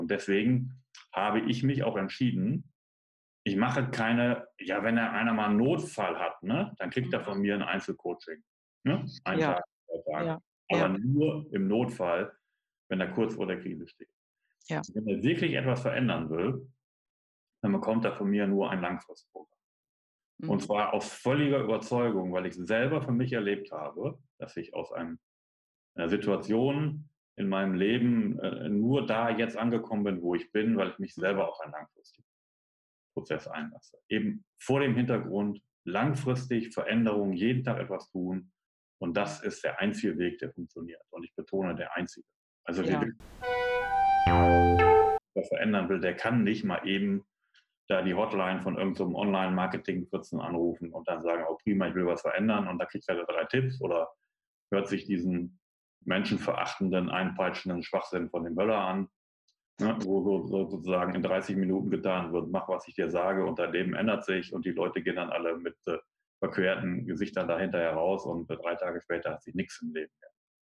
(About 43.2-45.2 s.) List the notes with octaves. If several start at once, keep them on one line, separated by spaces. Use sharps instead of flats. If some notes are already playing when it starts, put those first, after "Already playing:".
B4 F#5
G5
F2
A4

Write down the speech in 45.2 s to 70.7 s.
wer verändern will, der kann nicht mal eben da die Hotline von irgendeinem Online-Marketing-Fritzen anrufen und dann sagen, oh prima, ich will was verändern und da kriegt er drei Tipps oder hört sich diesen menschenverachtenden, einpeitschenden Schwachsinn von dem Möller an, ne, wo so, sozusagen in 30 Minuten getan wird, mach, was ich dir sage und dein Leben ändert sich und die Leute gehen dann alle mit äh, verquerten Gesichtern dahinter heraus und drei Tage später hat sich nichts im Leben mehr.